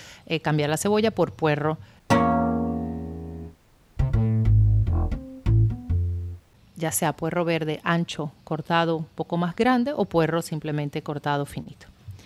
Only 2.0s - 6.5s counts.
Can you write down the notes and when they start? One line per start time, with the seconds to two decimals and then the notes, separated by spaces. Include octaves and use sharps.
2.10 E2 A#3 C#4
3.99 C3
4.13 A2
4.45 G#1
4.87 E1
5.12 C4
5.46 A1
5.70 B3
5.90 F2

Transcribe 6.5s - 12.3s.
ya sea puerro verde ancho, cortado un poco más grande, o puerro simplemente cortado finito.